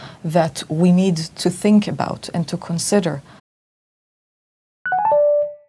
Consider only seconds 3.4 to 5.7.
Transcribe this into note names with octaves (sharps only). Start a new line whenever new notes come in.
F#6
F#5
G#5
A5
D5